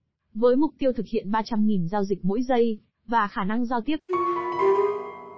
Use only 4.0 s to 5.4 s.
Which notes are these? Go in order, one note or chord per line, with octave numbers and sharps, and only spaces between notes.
F#4
F4 C#6
B5
B5
G4 C6
G#4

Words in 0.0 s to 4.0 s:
Với mục tiêu thực hiện 300.000 giao dịch mỗi giây và khả năng giao tiếp